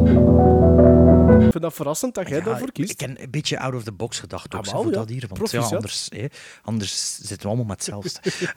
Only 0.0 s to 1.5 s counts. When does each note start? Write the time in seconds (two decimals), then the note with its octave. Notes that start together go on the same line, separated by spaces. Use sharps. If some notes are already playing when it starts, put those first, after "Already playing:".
Already playing: E2 A2
0.11 B2
0.16 D5
0.27 E2
0.38 F#5
0.45 F#3
0.61 E2 E5
0.78 B2 D5
0.84 E5
0.95 E2
1.06 E5
1.11 F#3
1.28 A2 B4